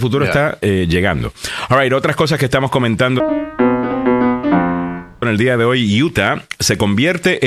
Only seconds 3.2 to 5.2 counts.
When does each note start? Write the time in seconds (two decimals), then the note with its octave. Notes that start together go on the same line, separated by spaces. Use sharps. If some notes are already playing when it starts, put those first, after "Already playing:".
Already playing: D#4
3.28 D4
3.59 B2 C4
3.83 B3
3.90 C4
4.06 B2
4.21 B3
4.43 D4
4.52 F2 C4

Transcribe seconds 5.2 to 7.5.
en el día de hoy. Utah se convierte